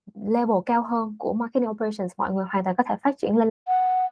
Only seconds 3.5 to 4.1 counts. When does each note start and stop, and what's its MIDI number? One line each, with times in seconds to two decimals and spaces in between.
3.68 4.05 78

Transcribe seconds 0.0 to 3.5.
level cao hơn của marketing operations mọi người hoàn toàn có thể phát triển lên